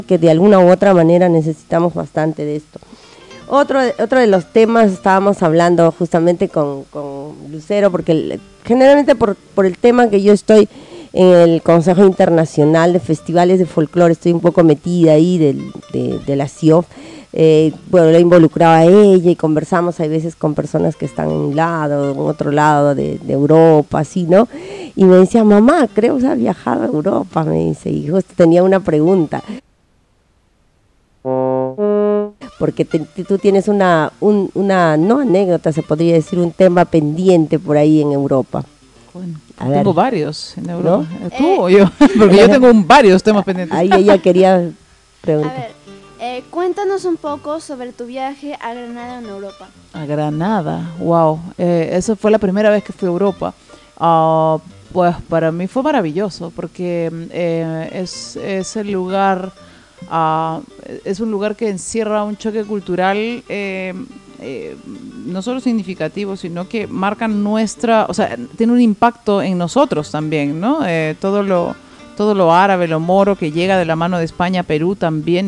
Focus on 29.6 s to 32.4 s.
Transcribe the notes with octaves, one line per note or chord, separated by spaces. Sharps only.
C3
G#3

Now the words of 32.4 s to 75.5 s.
porque tú tienes una, una, no anécdota, se podría decir, un tema pendiente por ahí en Europa. Bueno, tengo varios en Europa. ¿Tú o yo? Porque yo tengo varios temas pendientes. Ahí ella quería preguntar. Eh, cuéntanos un poco sobre tu viaje a Granada en Europa. A Granada, wow. Eh, esa fue la primera vez que fui a Europa. Ah, pues para mí fue maravilloso porque eh, es, es, el lugar, ah, es un lugar que encierra un choque cultural no solo significativo, sino que marca nuestra, o sea, tiene un impacto en nosotros también, ¿no? todo lo todo lo árabe, lo moro que llega de la mano de España a Perú también